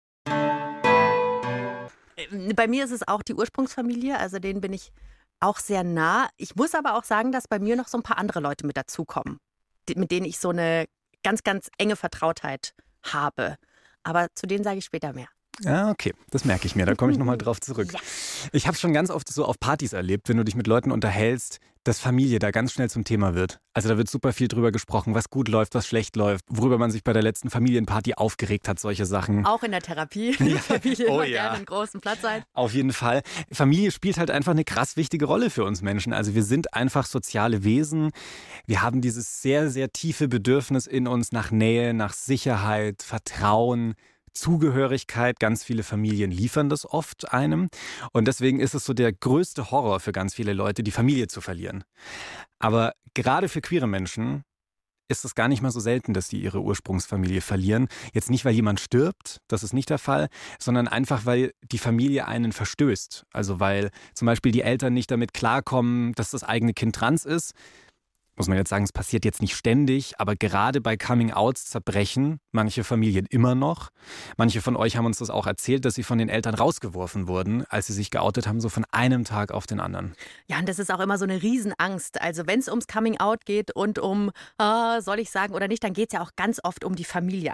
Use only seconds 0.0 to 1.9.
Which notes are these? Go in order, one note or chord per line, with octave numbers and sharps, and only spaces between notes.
D3 A3
A2 E3 A3 B4
B2 G3